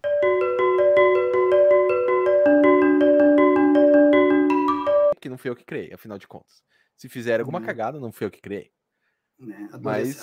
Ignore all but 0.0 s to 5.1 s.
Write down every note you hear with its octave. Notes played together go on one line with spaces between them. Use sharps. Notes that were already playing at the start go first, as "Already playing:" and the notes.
D5
F#4
B4
F#4
D5
F#4
B4
F#4
D5
F#4
B4
F#4
D5
D4
F#4
D4
D5
D4
F#4
D4
D5
D4
F#4
D4
B5
D6
D5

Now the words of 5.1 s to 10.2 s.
porque não fui eu que criei, afinal de contas. Se fizer alguma uhum. cagada, não fui eu que criei. É, adolesc Mas...